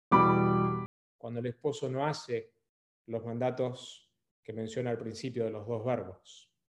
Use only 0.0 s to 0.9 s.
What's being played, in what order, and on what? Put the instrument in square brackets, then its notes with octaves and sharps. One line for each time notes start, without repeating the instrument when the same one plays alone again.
[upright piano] E2 B2 G3 B5 D6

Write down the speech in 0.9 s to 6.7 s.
cuando el esposo no hace los mandatos que menciona al principio de los dos verbos.